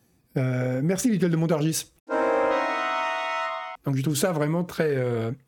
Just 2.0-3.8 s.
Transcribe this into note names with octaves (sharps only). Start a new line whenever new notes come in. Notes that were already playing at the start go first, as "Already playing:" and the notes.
C4 C#4 D#4 E4 A#4 C5
E5 F#5 A#5 C6 C#6 D#6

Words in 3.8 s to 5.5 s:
Donc je trouve ça vraiment très, euh,